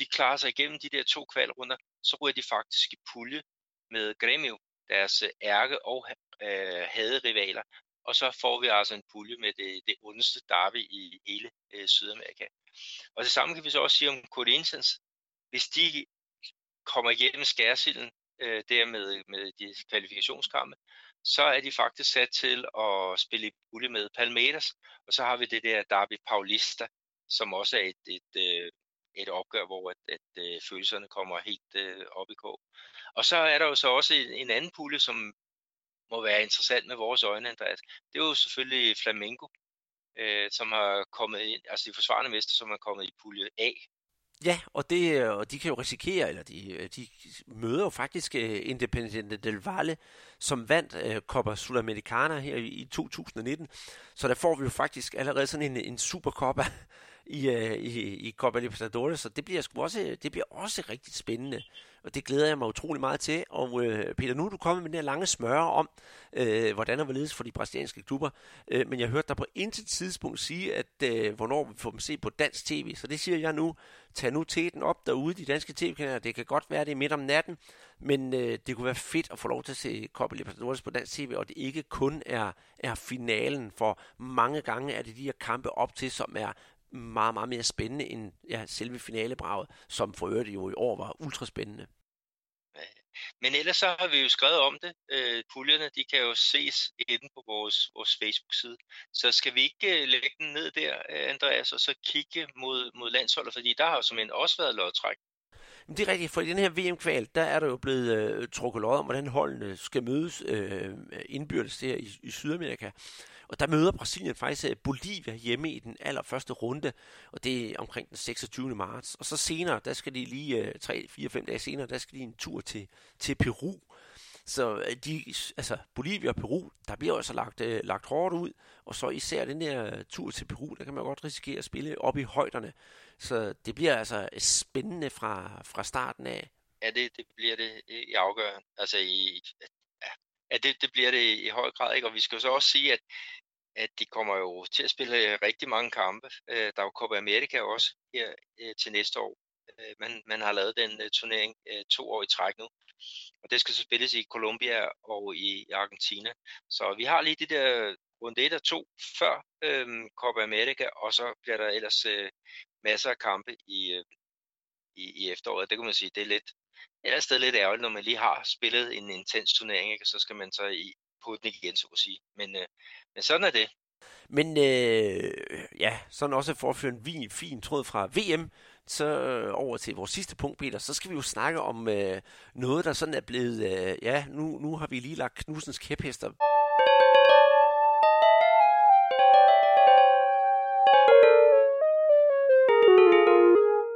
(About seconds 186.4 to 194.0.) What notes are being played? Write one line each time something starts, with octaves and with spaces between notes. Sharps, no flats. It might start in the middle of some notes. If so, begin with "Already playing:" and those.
Already playing: D5 A5
C5
C#5
C5
C#5
C#5
D5
D#5
E5
F5
G#5
G5
C5
C#5 G5
D5
E5
D5
C#5
C5
C#5
C#5
C5 G#5
A#4 C#5
A4 D5
C#5
D#5
D5
C#5
C5
G#4 A#4
G#4
F#4
A4
F4
G#4
F4 A#4
G#4